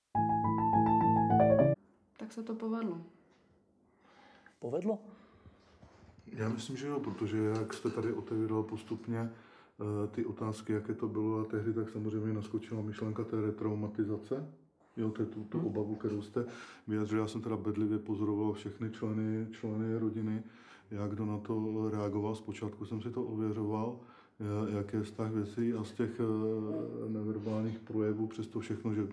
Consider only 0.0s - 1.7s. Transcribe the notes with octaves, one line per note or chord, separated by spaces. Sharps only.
A2 E3 G#5
G#5
A2 E3 B5
A5
A2 E3 G#5
A5
A2 E3 A5
G#5
A2 E3 F#5
D5
C#5
C#3 E3 D5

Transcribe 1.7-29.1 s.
tak se to povedlo. Povedlo? Já myslím, že jo, protože jak jste tady otevíral postupně eh, ty otázky, jaké to bylo a tehdy, tak samozřejmě naskočila myšlenka té retraumatizace, jo, té, tu, tu obavu, kterou jste vyjadřil. Já jsem teda bedlivě pozoroval všechny členy, členy rodiny, jak kdo na to reagoval. Zpočátku jsem si to ověřoval, ja- jaký je vztah věcí a z těch eh, neverbálních projevů, přes to všechno, že